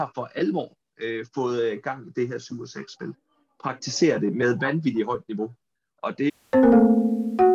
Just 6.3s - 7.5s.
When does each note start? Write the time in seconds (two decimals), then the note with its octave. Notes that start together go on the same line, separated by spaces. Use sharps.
6.53 C4 C5
6.63 A#3 A#4
6.72 A3 A4
7.39 F#4 F#5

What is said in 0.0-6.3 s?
har for alvor øh, fået øh, gang i det her 7-6-spil. Praktiserer det med vanvittigt højt niveau. Og det er